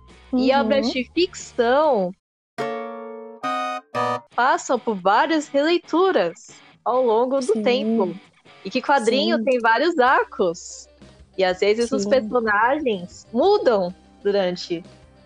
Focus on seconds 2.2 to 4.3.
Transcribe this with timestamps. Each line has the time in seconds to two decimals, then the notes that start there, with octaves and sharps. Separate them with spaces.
2.58 A#3 A4 C#5
3.44 C4 D#5 F#5 D#6
3.95 A#2 B3 D5 D#5